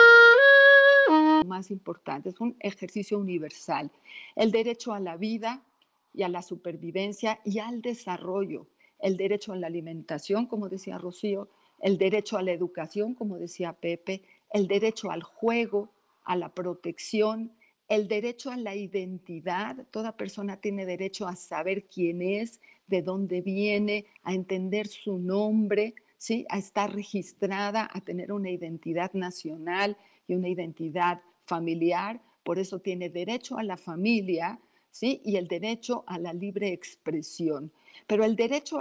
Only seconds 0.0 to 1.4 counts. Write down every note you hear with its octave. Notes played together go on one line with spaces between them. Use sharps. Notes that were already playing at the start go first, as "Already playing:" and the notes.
Already playing: A#4
B4
C#5
D#4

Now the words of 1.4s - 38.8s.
más importante, es un ejercicio universal. El derecho a la vida, y a la supervivencia y al desarrollo, el derecho a la alimentación, como decía Rocío, el derecho a la educación, como decía Pepe, el derecho al juego, a la protección, el derecho a la identidad. Toda persona tiene derecho a saber quién es, de dónde viene, a entender su nombre, ¿sí? a estar registrada, a tener una identidad nacional y una identidad familiar. Por eso tiene derecho a la familia, ¿sí? Y el derecho a la libre expresión. Pero el derecho